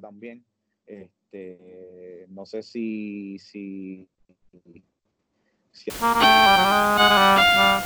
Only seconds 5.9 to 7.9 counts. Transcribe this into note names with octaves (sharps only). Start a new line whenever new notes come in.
A#3
A#3
A3 G5
G3
F#3
G3
G#3
G#3 F#5
G#3
G3
F5
G3